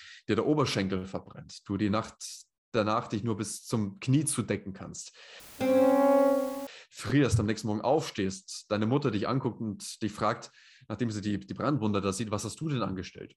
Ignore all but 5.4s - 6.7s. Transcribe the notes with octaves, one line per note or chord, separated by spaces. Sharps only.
C4 C#4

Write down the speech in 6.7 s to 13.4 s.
frierst, am nächsten Morgen aufstehst, deine Mutter dich anguckt und dich fragt, nachdem sie die, die Brandwunde da sieht, was hast du denn angestellt?